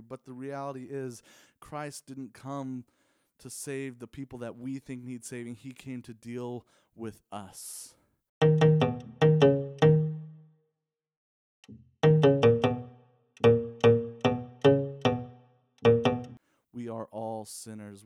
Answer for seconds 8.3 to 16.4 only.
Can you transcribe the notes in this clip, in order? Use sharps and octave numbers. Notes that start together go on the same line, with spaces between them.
D#3
D#3
B2
D#3
C#3
D#3
D#3
C#3
A#2
B2
A#2
A#2
B2
C#3
B2
A#2
B2